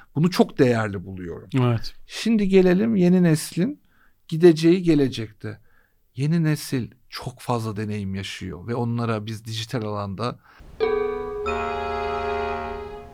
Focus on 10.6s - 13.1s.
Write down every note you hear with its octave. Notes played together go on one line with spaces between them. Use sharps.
B3 G#4 A4
D#2 G#4 E6 D#7